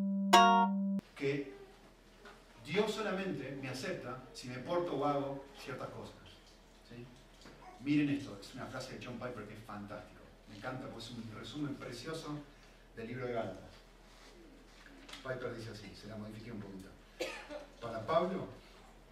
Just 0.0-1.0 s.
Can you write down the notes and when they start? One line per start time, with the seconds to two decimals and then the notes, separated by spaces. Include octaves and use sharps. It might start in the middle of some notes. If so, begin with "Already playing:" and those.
Already playing: G3
0.33 A#3 F#4 A#4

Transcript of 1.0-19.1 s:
que Dios solamente me acepta si me porto o hago ciertas cosas. Miren esto, es una frase de John Piper que es fantástica. Me encanta, pues es un resumen precioso del libro de Gálatas. Piper dice así, se la modifique un poquito. Para Pablo,